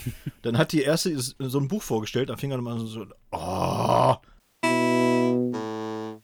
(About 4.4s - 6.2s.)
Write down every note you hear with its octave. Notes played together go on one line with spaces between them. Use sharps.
B2 E4
A2